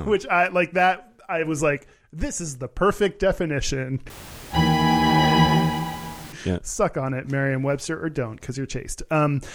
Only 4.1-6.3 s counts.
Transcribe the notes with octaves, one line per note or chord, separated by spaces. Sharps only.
D#2 E3 G5 G#5 B5